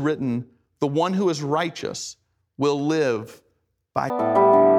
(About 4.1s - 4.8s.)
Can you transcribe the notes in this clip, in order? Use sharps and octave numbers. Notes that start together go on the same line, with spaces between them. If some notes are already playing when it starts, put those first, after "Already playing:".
Already playing: B3 D5 A5
A2 A4
G3 E4
D3